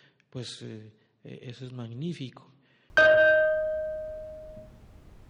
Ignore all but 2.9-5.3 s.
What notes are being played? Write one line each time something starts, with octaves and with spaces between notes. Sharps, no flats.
D#5 G6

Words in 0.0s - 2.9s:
pues eh, eso es magnífico.